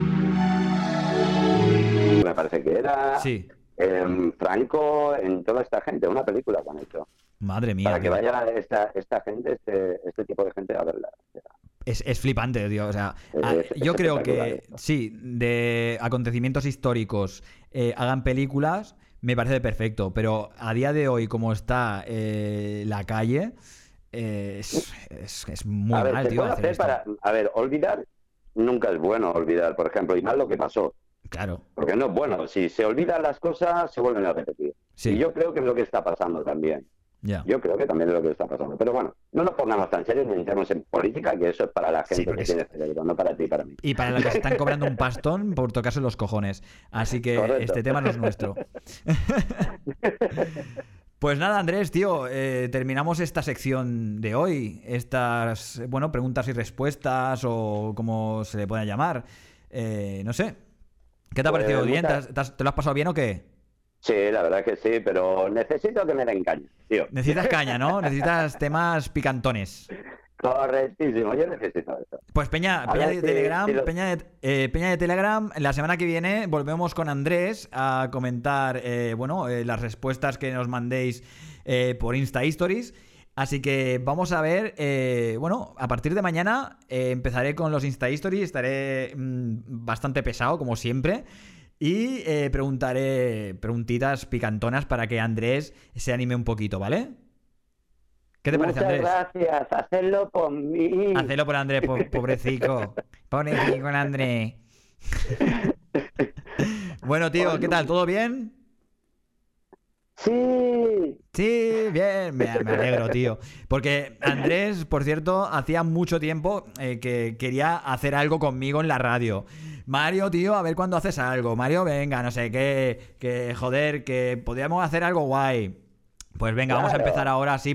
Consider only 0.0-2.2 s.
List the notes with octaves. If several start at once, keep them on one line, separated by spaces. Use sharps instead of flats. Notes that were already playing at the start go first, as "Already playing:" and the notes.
Already playing: D#2 D#3 F#3
F#5 A5
E5 G#5
F#4 A4
A2 E3 E4 G#4
D#4 F#4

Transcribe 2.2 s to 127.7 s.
me parece que era, sí. en Franco, en toda esta gente, una película que han hecho. Madre mía. para que vaya esta, esta gente, este, este tipo de gente a verla. Es, es flipante, tío. O sea, Es- a- es yo creo que sí, de acontecimientos históricos eh, hagan películas, me parece perfecto. Pero a día de hoy, como está eh, la calle, eh, es, muy a mal, tío. hacer para, a ver, olvidar nunca es bueno olvidar, por ejemplo, y más lo que pasó, Claro. porque no es bueno. Si se olvidan las cosas, se vuelven a repetir. Sí. Y yo creo que es lo que está pasando también. Yo creo que también es lo que está pasando. Pero bueno, no nos pongamos tan serios ni entremos en política, que eso es para la gente que tiene cerebro, no para ti y para mí. Y para los que se están cobrando un pastón por tocarse los cojones. Así que Correcto. este tema no es nuestro. Pues nada, Andrés, tío, eh, terminamos esta sección de hoy. Estas, bueno, preguntas y respuestas o como se le pueda llamar. Eh, no sé. ¿Qué te ha Pues parecido bien? ¿Te, muchas- has- te has- te lo has pasado bien o qué? Sí, la verdad que sí, pero necesito que me den caña, tío. Necesitas caña, ¿no? Necesitas temas picantones. Correctísimo, yo necesito eso. Pues Peña, de si- Telegram, si lo- Peña, de, eh, Peña de Telegram, la semana que viene volvemos con Andrés a comentar, eh, bueno, eh, las respuestas que nos mandéis eh, por Insta Stories. Así que vamos a ver, eh, bueno, a partir de mañana eh, empezaré con los Insta Stories, estaré mm, bastante pesado como siempre. Y eh, preguntaré preguntitas picantonas para que Andrés se anime un poquito, ¿vale? ¿Qué te parece, Muchas Andrés? gracias, hacedlo por mí. Hacelo por Andrés, po- pobrecico. Pobrecico con Andrés. bueno, tío, ¿qué tal? ¿Todo bien? Sí, Sí, bien, me, me alegro, tío. Porque Andrés, por cierto, hacía mucho tiempo eh, que quería hacer algo conmigo en la radio. Mario, tío, a ver cuándo haces algo. Mario, venga, no sé, que, que joder, que podríamos hacer algo guay. Pues venga, vamos a empezar ahora así